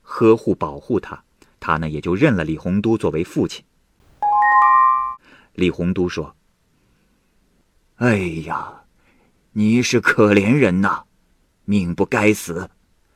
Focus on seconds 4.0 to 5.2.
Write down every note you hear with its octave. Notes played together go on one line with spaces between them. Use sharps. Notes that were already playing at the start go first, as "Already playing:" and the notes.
G#5
C6
A#6
C6
D6